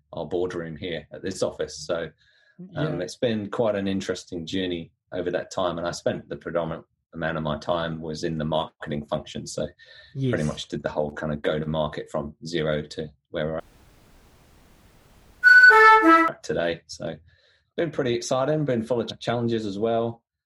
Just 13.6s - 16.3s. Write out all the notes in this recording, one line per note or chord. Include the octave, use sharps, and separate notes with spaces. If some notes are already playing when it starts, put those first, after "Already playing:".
F#6
A4
E4